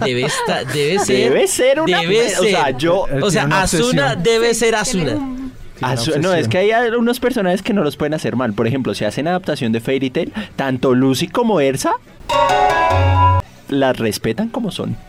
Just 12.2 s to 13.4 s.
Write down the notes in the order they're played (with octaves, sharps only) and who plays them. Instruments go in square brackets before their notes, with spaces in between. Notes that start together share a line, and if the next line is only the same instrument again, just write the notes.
[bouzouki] C#4 D4 A#5
F#4 G#4
E4
[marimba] F#2 [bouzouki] C#4
[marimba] B5